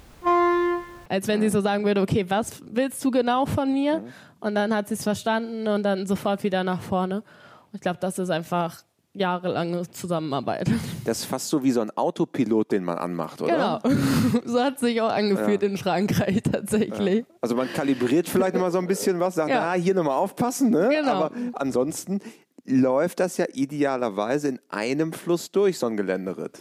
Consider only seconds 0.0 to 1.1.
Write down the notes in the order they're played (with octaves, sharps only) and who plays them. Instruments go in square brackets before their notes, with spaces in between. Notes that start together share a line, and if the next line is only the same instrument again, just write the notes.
[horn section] F4